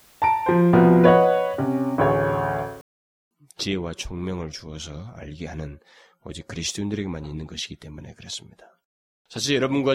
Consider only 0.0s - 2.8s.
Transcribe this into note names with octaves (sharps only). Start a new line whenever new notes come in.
A5 A#5 D7
F3 C5
C2 B2 F3 B3
B4 C#5 D#5 F#5
C3 C#4
A1 D2 G#4 C#5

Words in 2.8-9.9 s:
지혜와 총명을 주어서 알게 하는 오직 그리스도인들에게만 있는 것이기 때문에 그렇습니다. 사실 여러분과